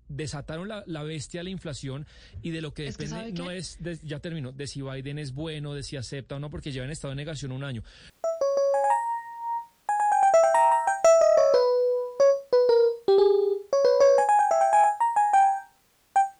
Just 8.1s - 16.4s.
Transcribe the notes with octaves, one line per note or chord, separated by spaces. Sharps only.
E5
C#5
C#5
G#5
G#5
A#5
G#5
G#5
G5
G5
E5
G5
A#5
A#5
G5
E5
D#5
C#5
B4
C#5
B4
A#4
G4
G#4
C#5
B4
C#5
G#5
G#5
G5
E5
G5
G#5
G#5
A#5
G#5
G5
G5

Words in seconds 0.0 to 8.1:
Desataron la, la bestia de la inflación y de lo que Es depende ¿sabe no qué? es, de- ya terminó, de si Biden es bueno, de si acepta o no, porque lleva en estado de negación un año.